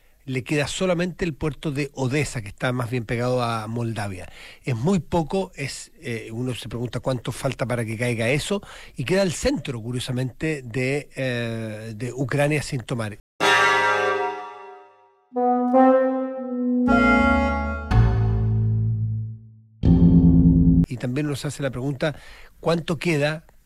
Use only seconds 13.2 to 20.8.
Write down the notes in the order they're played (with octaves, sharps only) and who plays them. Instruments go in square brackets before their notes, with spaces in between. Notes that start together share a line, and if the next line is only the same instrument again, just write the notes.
[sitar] G#2 G3
[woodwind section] B3
C4
[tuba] B3
[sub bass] A#1 [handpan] A3 F5 [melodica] C#4
[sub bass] D2
[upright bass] A1 A3
[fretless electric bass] D1 A1 F2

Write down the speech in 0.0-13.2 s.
le queda solamente el puerto de Odessa, que está más bien pegado a Moldavia. Es muy poco, es eh, uno se pregunta cuánto falta para que caiga eso, y queda el centro, curiosamente, de, de Ucrania sin tomar.